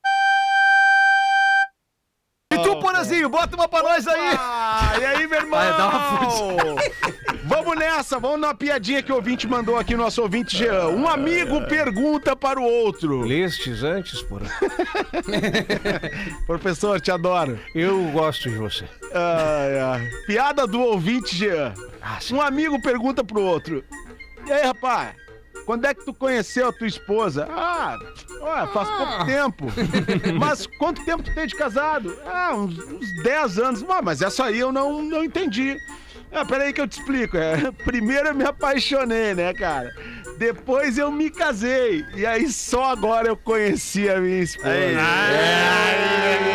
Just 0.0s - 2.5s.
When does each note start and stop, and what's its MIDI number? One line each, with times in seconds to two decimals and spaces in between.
0.05 1.62 79
0.05 1.62 91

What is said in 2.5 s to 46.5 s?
E tu, Porazinho, bota uma pra nós aí. Ah, e aí, meu irmão? Vai dar uma Vamos nessa, vamos na piadinha que o ouvinte mandou aqui, nosso ouvinte Jean. Um amigo pergunta para o outro. Lestes antes, porra. Professor, te adoro. Eu gosto de você. Ai, ai. Piada do ouvinte Jean. Ah. Um amigo pergunta pro outro. E aí, rapaz? Quando é que tu conheceu a tua esposa? Ah, ué, faz pouco tempo. mas quanto tempo tu tem de casado? Ah, uns, uns 10 anos. Ah, mas essa aí eu não, não entendi. Ah, peraí que eu te explico. É, primeiro eu me apaixonei, né, cara? Depois eu me casei. E aí só agora eu conheci a minha esposa.